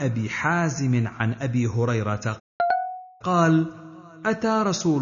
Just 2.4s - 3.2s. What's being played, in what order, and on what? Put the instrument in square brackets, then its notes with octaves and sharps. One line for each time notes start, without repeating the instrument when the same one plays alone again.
[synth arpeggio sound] F5
F#5